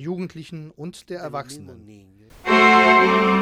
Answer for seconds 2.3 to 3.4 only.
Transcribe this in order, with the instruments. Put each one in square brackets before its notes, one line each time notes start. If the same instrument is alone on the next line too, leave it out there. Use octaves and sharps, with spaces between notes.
[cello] A3 [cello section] F#4 A4 C5
[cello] G3 [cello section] C4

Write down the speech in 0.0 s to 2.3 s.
Jugendlichen und der Erwachsenen.